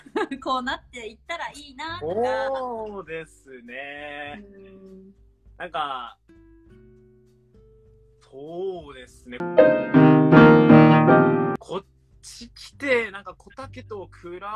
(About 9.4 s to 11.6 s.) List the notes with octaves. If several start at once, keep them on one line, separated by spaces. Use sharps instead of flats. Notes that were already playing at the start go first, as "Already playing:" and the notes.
Already playing: F3
D#4 C5 D#5
C3 D#3
D#3 F3 A#3
A#2 D#3
F3 C4 G4 D#5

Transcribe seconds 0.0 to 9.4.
こうなっていったらいいなとか。そうですね。うんなんか、そうですね。